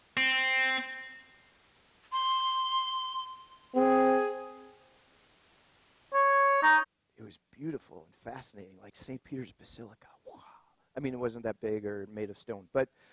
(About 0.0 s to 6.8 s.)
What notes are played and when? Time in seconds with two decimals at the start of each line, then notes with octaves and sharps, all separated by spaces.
0.17 C4
2.12 C6
3.75 C4 G#4
6.14 C#5
6.63 D#4